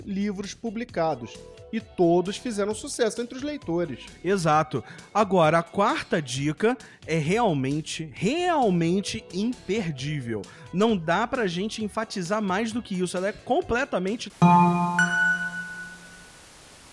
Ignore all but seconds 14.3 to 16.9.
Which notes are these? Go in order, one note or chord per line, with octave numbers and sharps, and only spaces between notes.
F3
F#6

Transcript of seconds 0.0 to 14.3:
livros publicados e todos fizeram sucesso entre os leitores. Exato. Agora, a quarta dica é realmente, realmente imperdível. Não dá pra gente enfatizar mais do que isso. Ela é completamente,